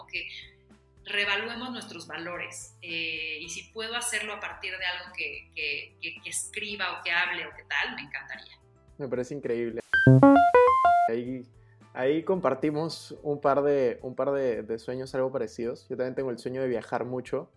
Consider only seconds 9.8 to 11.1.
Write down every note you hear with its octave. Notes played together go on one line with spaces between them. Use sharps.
G6
C3
C#4
F5
B4
C6
F5